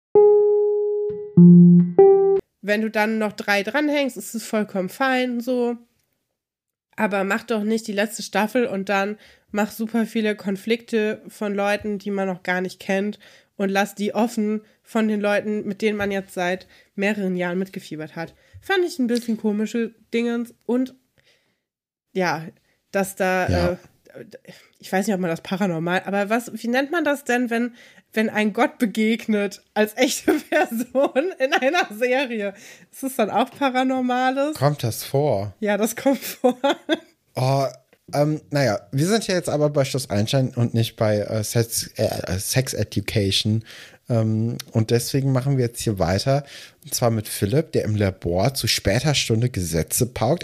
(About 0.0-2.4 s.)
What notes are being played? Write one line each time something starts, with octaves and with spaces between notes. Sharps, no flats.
G#4
F3
G4